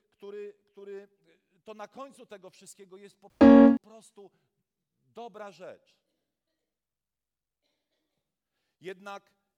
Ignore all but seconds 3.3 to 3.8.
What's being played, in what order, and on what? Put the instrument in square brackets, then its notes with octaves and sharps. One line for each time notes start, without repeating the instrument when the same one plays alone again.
[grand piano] A#3 C#4